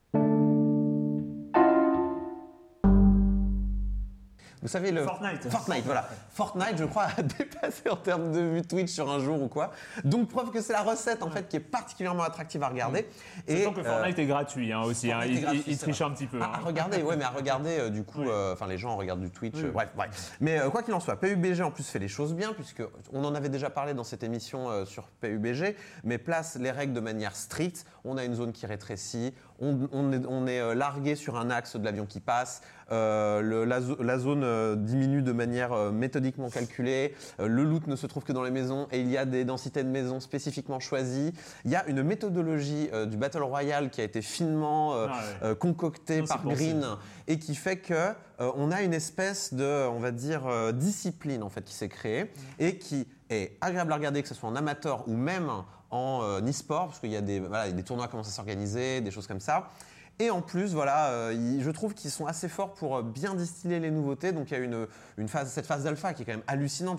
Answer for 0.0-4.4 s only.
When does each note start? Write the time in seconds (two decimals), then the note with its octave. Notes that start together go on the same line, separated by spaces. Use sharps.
0.14 D3 A3 D4
1.54 C#4 E4 F4 D#5 F#5 A5
2.84 G1 G3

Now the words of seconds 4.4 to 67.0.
Vous savez le Fortnite. Fortnite, voilà. Fortnite, je crois, a dépassé en termes de vues Twitch sur un jour ou quoi. Donc preuve que c'est la recette en fait qui est particulièrement attractive à regarder. Sachant que euh, Fortnite est gratuit hein, aussi. hein. Il, gratuit, il- il c'est triche un petit peu. Ah, hein. à regarder, ouais, mais à regarder, euh, du coup, enfin, les gens regardent du Twitch, bref, bref. Mais quoi qu'il en soit, PUBG en plus fait les choses bien, puisque on en avait déjà parlé dans cette émission sur PUBG, mais place les règles de manière stricte. On a une zone qui rétrécit, on, on est, on est, largué sur un axe de l'avion qui passe. Euh, le- la, zo- la zone euh, diminue de manière euh, méthodiquement calculée. Le loot ne se trouve que dans les maisons et il y a des densités de maisons spécifiquement choisies. Il y a une méthodologie du Battle Royale qui a été finement Ah ouais. concoctée Non, par. Green et qui fait que on a une espèce de, on va dire, discipline en fait qui s'est créée et qui est agréable à regarder, que ce soit en amateur ou même en e-sport, parce qu'il y a des, voilà, il y a des tournois qui commencent à s'organiser, des choses comme ça. Et en plus, voilà, euh, ils- je trouve qu'ils sont assez forts pour euh, bien distiller les nouveautés. Donc il y a une, une phase, cette phase d'alpha qui est quand même hallucinante.